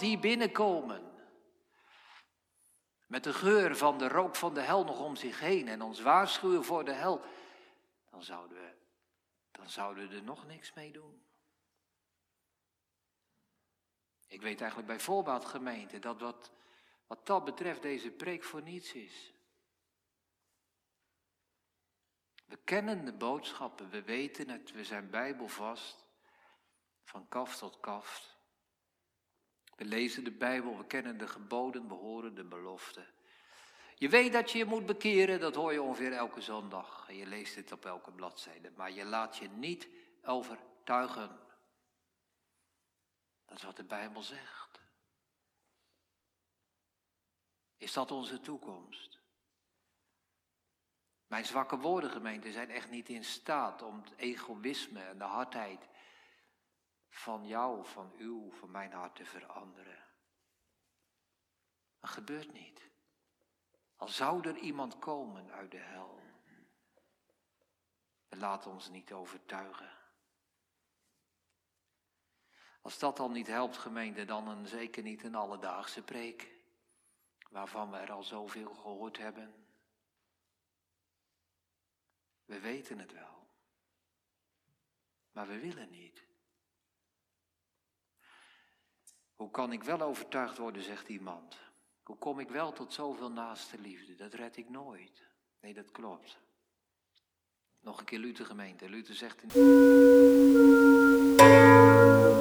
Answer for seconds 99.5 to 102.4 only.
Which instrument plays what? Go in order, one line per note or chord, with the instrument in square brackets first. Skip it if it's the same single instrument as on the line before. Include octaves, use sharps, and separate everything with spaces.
[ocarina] C#4 [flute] B4
[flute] A#4
[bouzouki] A2 [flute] A#4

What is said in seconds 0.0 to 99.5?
hier binnenkomen met de geur van de rook van de hel nog om zich heen en ons waarschuwen voor de hel, dan zouden we, dan zouden we er nog niks mee doen. Ik weet eigenlijk bij voorbaat gemeente dat wat, wat dat betreft deze preek voor niets is. We kennen de boodschappen, we weten het, we zijn bijbelvast, van kaf tot kaft. We lezen de Bijbel, we kennen de geboden, we horen de beloften. Je weet dat je je moet bekeren, dat hoor je ongeveer elke zondag. En je leest het op elke bladzijde, maar je laat je niet overtuigen. Dat is wat de Bijbel zegt. Is dat onze toekomst? Mijn zwakke woorden, gemeente, zijn echt niet in staat om het egoïsme en de hardheid van jou, van uw, van mijn hart te veranderen. Dat gebeurt niet. Al zou er iemand komen uit de hel. We laten ons niet overtuigen. Als dat dan niet helpt, gemeente, dan een, zeker niet een alledaagse preek, waarvan we er al zoveel gehoord hebben. We weten het wel. Maar we willen niet. Hoe kan ik wel overtuigd worden, zegt iemand. Hoe kom ik wel tot zoveel naaste liefde? Dat red ik nooit. Nee, dat klopt. Nog een keer Luther gemeente. Luther zegt in